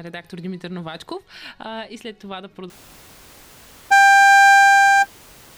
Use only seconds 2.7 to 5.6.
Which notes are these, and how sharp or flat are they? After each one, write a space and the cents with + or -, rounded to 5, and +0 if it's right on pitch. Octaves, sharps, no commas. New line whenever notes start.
G5 +20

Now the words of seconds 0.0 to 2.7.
редактор Димитър Новачков а, и след това да продължим.